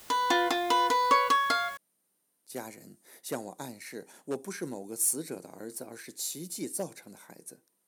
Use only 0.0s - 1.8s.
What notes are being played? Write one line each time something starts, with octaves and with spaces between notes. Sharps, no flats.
B4
F4
F4
B4
B4
C#5
C#5
F5